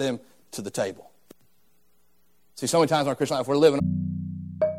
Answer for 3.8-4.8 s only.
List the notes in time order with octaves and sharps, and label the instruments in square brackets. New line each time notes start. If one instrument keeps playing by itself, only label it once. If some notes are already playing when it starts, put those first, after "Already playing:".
Already playing: [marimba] F#2 D#3 F#3 B3
D#5